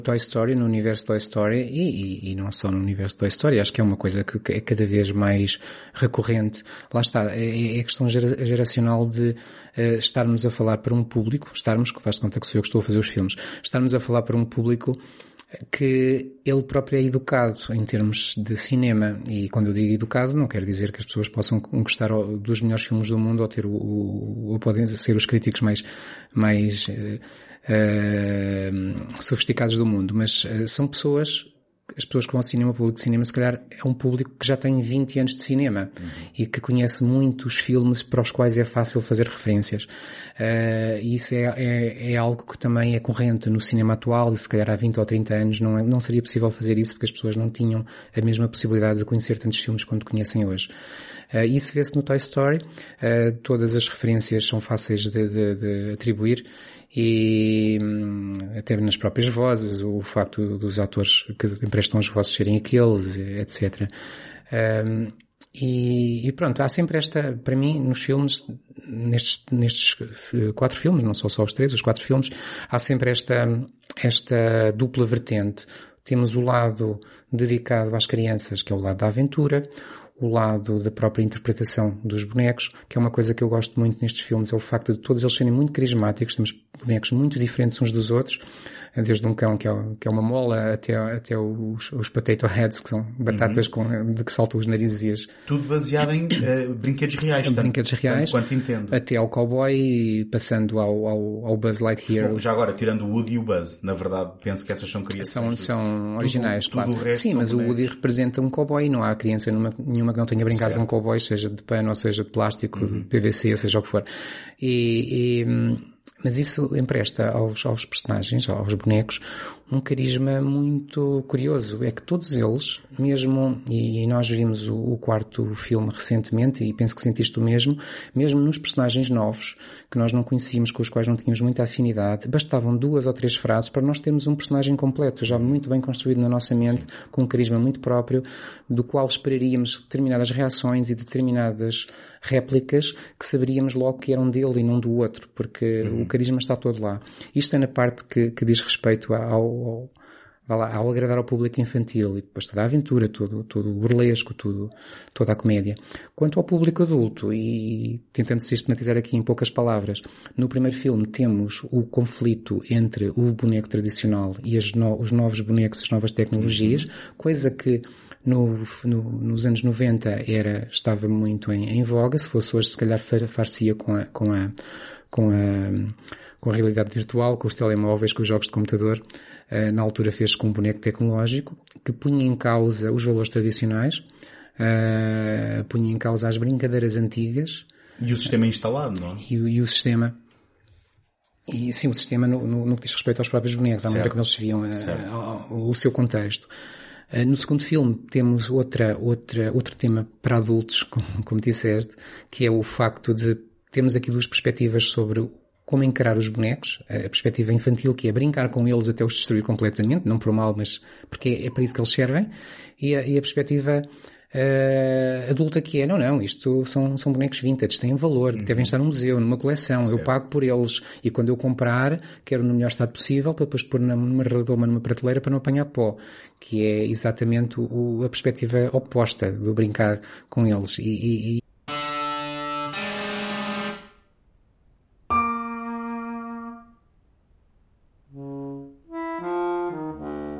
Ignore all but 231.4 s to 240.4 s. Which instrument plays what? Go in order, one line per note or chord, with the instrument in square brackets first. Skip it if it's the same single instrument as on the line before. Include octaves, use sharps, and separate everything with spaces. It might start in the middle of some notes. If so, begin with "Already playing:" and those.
[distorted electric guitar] D3
G3 G#3
[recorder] A#3 [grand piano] D6
[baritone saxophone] C#3
E4
F3
D#3
D2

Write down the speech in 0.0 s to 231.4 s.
Toy Story, no universo Toy Story e, e, e, não só no universo Toy Story, acho que é uma coisa que, que é cada vez mais recorrente. Lá está, é, é a questão geracional de uh, estarmos a falar para um público, estarmos, que faz conta que sou eu que estou a fazer os filmes, estarmos a falar para um público que ele próprio é educado em termos de cinema. E quando eu digo educado, não quer dizer que as pessoas possam gostar dos melhores filmes do mundo ou ter o, o ou podem ser os críticos mais, mais uh, uh, sofisticados do mundo, mas uh, são pessoas as pessoas que vão ao cinema, o público de cinema, se calhar é um público que já tem 20 anos de cinema uhum. e que conhece muitos filmes para os quais é fácil fazer referências. Uh, isso é, é, é, algo que também é corrente no cinema atual e se calhar há 20 ou 30 anos não, é, não seria possível fazer isso porque as pessoas não tinham a mesma possibilidade de conhecer tantos filmes quanto conhecem hoje. Uh, isso vê-se no Toy Story. Uh, todas as referências são fáceis de, de, de atribuir e hum, até nas próprias vozes, o facto dos atores que emprestam as vozes serem aqueles, etc. Um, e, e, pronto, há sempre esta, para mim, nos filmes, nestes, nestes quatro filmes, não são só os três, os quatro filmes, há sempre esta, esta dupla vertente. Temos o lado dedicado às crianças, que é o lado da aventura, o lado da própria interpretação dos bonecos, que é uma coisa que eu gosto muito nestes filmes, é o facto de todos eles serem muito carismáticos, temos bonecos muito diferentes uns dos outros, desde um cão que é, que é uma mola até, até os, os potato heads, que são batatas uhum. com, de que saltam os narizes. Tudo baseado em uh, brinquedos reais, tanto, brinquedos reais, quanto entendo. Até ao cowboy, passando ao, ao, ao Buzz Lightyear. Bom, já agora, tirando o Woody e o Buzz, na verdade, penso que essas são criações. São, são originais, tudo, claro. Tudo Sim, mas o Woody representa um cowboy, não há criança numa, nenhuma que não tenha brincado certo. com um cowboy, seja de pano, ou seja de plástico, uhum. de PVC, seja o que for. E, e mas isso empresta aos, aos personagens, aos bonecos, um carisma muito curioso. É que todos eles, mesmo, e nós vimos o, quarto filme recentemente, e penso que sentiste o mesmo, mesmo nos personagens novos, que nós não conhecíamos, com os quais não tínhamos muita afinidade, bastavam duas ou três frases para nós termos um personagem completo, já muito bem construído na nossa mente, Sim. com um carisma muito próprio, do qual esperaríamos determinadas reações e determinadas réplicas que saberíamos logo que eram dele e não do outro, porque uhum. o carisma está todo lá. Isto é na parte que, que diz respeito ao, ao, lá, ao agradar ao público infantil e depois toda a aventura, todo, todo o burlesco, tudo, toda a comédia. Quanto ao público adulto, e tentando sistematizar aqui em poucas palavras, no primeiro filme temos o conflito entre o boneco tradicional e no, os novos bonecos, as novas tecnologias, uhum. coisa que no, no, nos anos 90 era, estava muito em, em voga, se fosse hoje se calhar far-se-ia com a, com a, com a, com a realidade virtual, com os telemóveis, com os jogos de computador. Uh, na altura fez com um boneco tecnológico que punha em causa os valores tradicionais, uh, punha em causa as brincadeiras antigas. E o sistema instalado, não é? E, e o sistema. E sim, o sistema no, no, no, que diz respeito aos próprios bonecos, à maneira como eles viam, uh, o seu contexto. Eh, no segundo filme temos outra, outra, outro tema para adultos, como, como disseste, que é o facto de termos aqui duas perspectivas sobre como encarar os bonecos, a perspectiva infantil que é brincar com eles até os destruir completamente, não por mal, mas porque é para isso que eles servem, e a, e a perspectiva uh, adulta que é, não, não, isto são, são bonecos vintage, têm valor, uhum. devem estar num museu, numa coleção, certo. eu pago por eles e quando eu comprar, quero no melhor estado possível para depois pôr numa redoma, numa prateleira para não apanhar pó, que é exatamente o, a perspectiva oposta do brincar com eles. E, e,